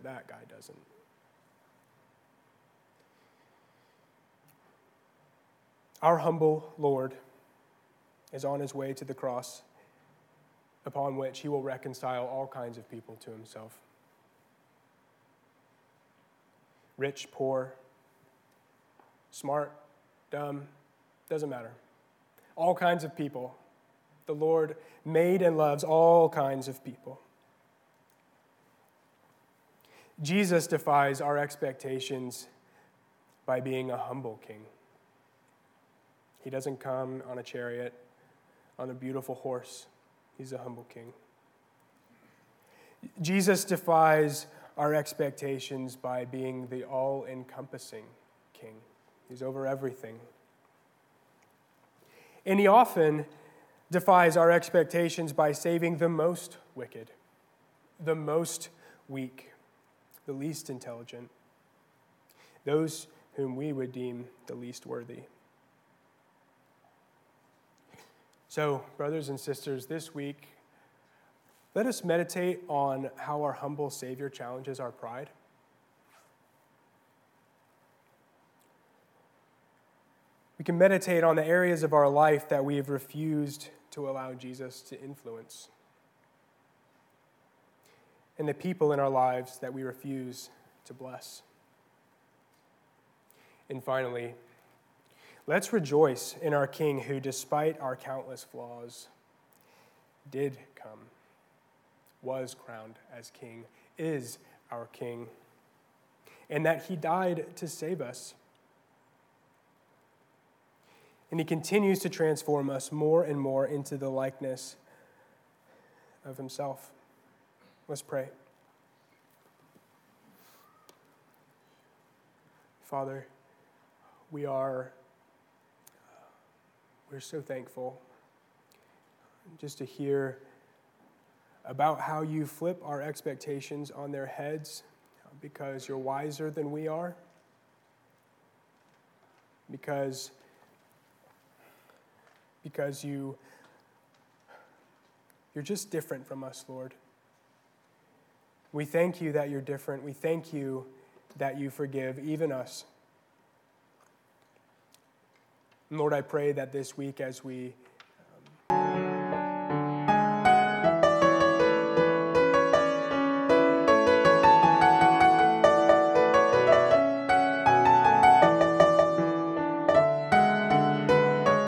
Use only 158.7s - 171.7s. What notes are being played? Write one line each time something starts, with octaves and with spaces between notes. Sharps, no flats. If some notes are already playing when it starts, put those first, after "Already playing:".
Already playing: D3 F#3 D4 G#5 A5
F#3
D4
D3
G#3 G#5
G#3 F#5
E3 E5
D5
E3 C#5
C#5
A3 B4
E3 B4
C#4 B4
C#5
C#4 D5
C#4
E4 B4
A3 C#5
B4
E3 C#5
A5
E3 G#5
F#5
E3 F#5
F#5
A3 F#5
D5
E4
D5
A3 B4
C#5
B2 B4
E5
D5
C#4 E5
C#4 F#5
B2 G#5
A5
A3 G#5
F#5
E3 D5
D5
E3 D5
D5
E3
D4
D5
D3 E5
G#3 F#5
D3 F#5
D3 B4
G#3 C#5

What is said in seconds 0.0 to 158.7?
that guy doesn't. Our humble Lord is on his way to the cross, upon which he will reconcile all kinds of people to himself rich, poor, smart, dumb, doesn't matter. All kinds of people. The Lord made and loves all kinds of people. Jesus defies our expectations by being a humble king. He doesn't come on a chariot, on a beautiful horse. He's a humble king. Jesus defies our expectations by being the all encompassing king. He's over everything. And he often defies our expectations by saving the most wicked, the most weak, the least intelligent, those whom we would deem the least worthy. So, brothers and sisters, this week, let us meditate on how our humble Savior challenges our pride. We can meditate on the areas of our life that we have refused to allow Jesus to influence, and the people in our lives that we refuse to bless. And finally, let's rejoice in our King who, despite our countless flaws, did come, was crowned as King, is our King, and that he died to save us and he continues to transform us more and more into the likeness of himself. Let's pray. Father, we are we're so thankful just to hear about how you flip our expectations on their heads because you're wiser than we are, because, because you, you're just different from us, Lord. We thank you that you're different. We thank you that you forgive even us. And Lord, I pray that this week, as we um,